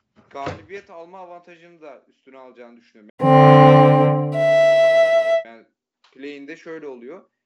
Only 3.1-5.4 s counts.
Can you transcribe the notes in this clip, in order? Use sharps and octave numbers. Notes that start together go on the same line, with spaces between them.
D3 C4
E5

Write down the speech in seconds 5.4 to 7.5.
Yani play'inde şöyle oluyor.